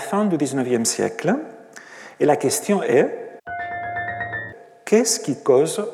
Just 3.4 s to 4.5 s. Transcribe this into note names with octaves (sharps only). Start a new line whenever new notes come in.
F5 F#6
A6
A6
G#6
A6
A#6
A#6
A6